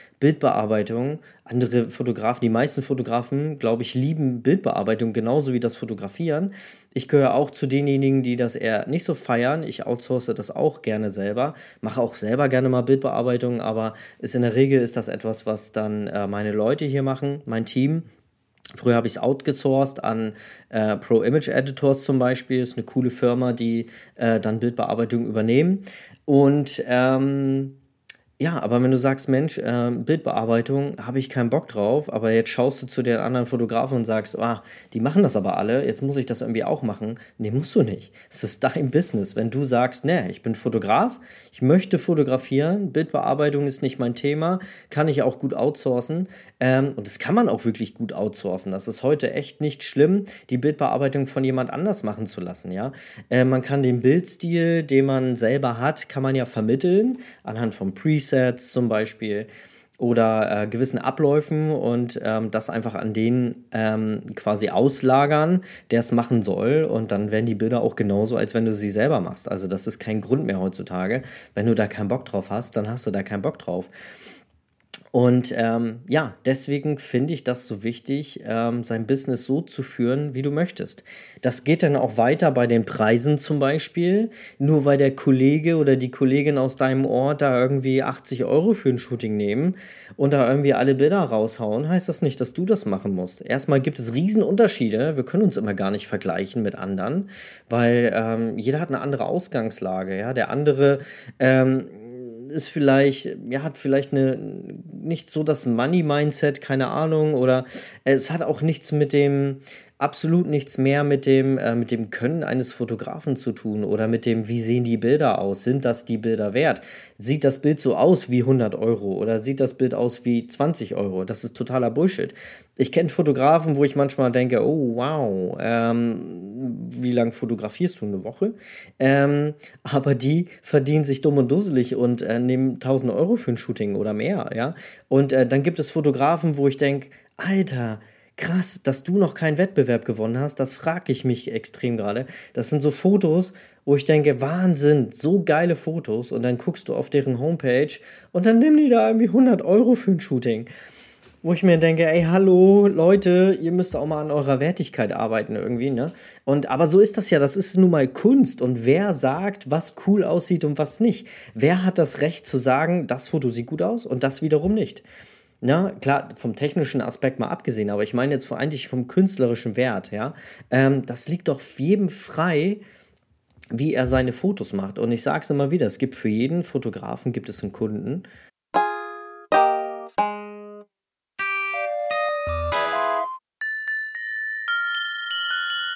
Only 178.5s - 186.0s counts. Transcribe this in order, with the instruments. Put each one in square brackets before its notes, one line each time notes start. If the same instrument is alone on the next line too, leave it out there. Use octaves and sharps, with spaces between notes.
[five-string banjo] F4 G#4
A#3 G4 D#5
G#3
[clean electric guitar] G4
[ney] D5 [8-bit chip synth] F5
[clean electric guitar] D#5
[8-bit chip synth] E2 D6
[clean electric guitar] E4 G#4 B4 [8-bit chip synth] E5 B5
[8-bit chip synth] E5 F5 [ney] C6
[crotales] A6
A6
A#6
F6
G7
F#7
F#6
F#7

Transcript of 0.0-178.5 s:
Bildbearbeitung, andere Fotografen, die meisten Fotografen, glaube ich, lieben Bildbearbeitung genauso wie das Fotografieren. Ich gehöre auch zu denjenigen, die das eher nicht so feiern. Ich outsource das auch gerne selber, mache auch selber gerne mal Bildbearbeitung, aber ist in der Regel ist das etwas, was dann äh, meine Leute hier machen, mein Team. Früher habe ich es outgesourced an äh, Pro Image Editors zum Beispiel. Ist eine coole Firma, die äh, dann Bildbearbeitung übernehmen. Und ähm, ja, aber wenn du sagst, Mensch, äh, Bildbearbeitung, habe ich keinen Bock drauf, aber jetzt schaust du zu den anderen Fotografen und sagst, ah, die machen das aber alle, jetzt muss ich das irgendwie auch machen. Nee, musst du nicht. Es ist dein Business. Wenn du sagst, nee, ich bin Fotograf, ich möchte fotografieren, Bildbearbeitung ist nicht mein Thema, kann ich auch gut outsourcen. Ähm, und das kann man auch wirklich gut outsourcen. Das ist heute echt nicht schlimm, die Bildbearbeitung von jemand anders machen zu lassen, ja. Äh, man kann den Bildstil, den man selber hat, kann man ja vermitteln, anhand von Presets, Presets zum Beispiel oder äh, gewissen Abläufen und ähm, das einfach an den ähm, quasi auslagern, der es machen soll. Und dann werden die Bilder auch genauso, als wenn du sie selber machst. Also das ist kein Grund mehr heutzutage. Wenn du da keinen Bock drauf hast, dann hast du da keinen Bock drauf. Und ähm, ja, deswegen finde ich das so wichtig, ähm, sein Business so zu führen, wie du möchtest. Das geht dann auch weiter bei den Preisen zum Beispiel. Nur weil der Kollege oder die Kollegin aus deinem Ort da irgendwie 80 Euro für ein Shooting nehmen und da irgendwie alle Bilder raushauen, heißt das nicht, dass du das machen musst. Erstmal gibt es Riesenunterschiede. Wir können uns immer gar nicht vergleichen mit anderen, weil ähm, jeder hat eine andere Ausgangslage. Ja? Der andere ähm, ist vielleicht, ja, hat vielleicht eine, nicht so das Money-Mindset, keine Ahnung, oder es hat auch nichts mit dem, absolut nichts mehr mit dem, äh, mit dem Können eines Fotografen zu tun oder mit dem, wie sehen die Bilder aus? Sind das die Bilder wert? Sieht das Bild so aus wie 100 Euro oder sieht das Bild aus wie 20 Euro? Das ist totaler Bullshit. Ich kenne Fotografen, wo ich manchmal denke, oh wow, ähm, wie lange fotografierst du? Eine Woche? Ähm, aber die verdienen sich dumm und dusselig und äh, nehmen 1000 Euro für ein Shooting oder mehr, ja. Und äh, dann gibt es Fotografen, wo ich denke, Alter, krass, dass du noch keinen Wettbewerb gewonnen hast, das frage ich mich extrem gerade. Das sind so Fotos, wo ich denke, Wahnsinn, so geile Fotos und dann guckst du auf deren Homepage und dann nimm die da irgendwie 100 Euro für ein Shooting. Wo ich mir denke, ey, hallo, Leute, ihr müsst auch mal an eurer Wertigkeit arbeiten irgendwie, ne? Und, aber so ist das ja, das ist nun mal Kunst und wer sagt, was cool aussieht und was nicht? Wer hat das Recht zu sagen, das Foto sieht gut aus und das wiederum nicht? Na, klar, vom technischen Aspekt mal abgesehen, aber ich meine jetzt vor allem vom künstlerischen Wert, ja. Ähm, das liegt doch jedem frei, wie er seine Fotos macht. Und ich sage es immer wieder, es gibt für jeden Fotografen gibt es einen Kunden